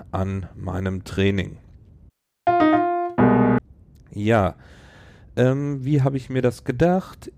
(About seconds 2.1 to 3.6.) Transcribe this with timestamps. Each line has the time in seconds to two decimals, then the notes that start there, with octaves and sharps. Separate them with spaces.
2.47 F4
2.60 D#4
2.73 F4
3.18 C2 B2 G#3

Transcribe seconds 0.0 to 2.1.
an meinem Training.